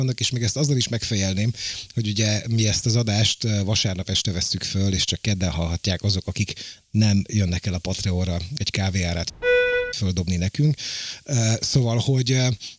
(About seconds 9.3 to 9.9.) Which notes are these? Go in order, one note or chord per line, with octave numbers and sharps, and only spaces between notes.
B4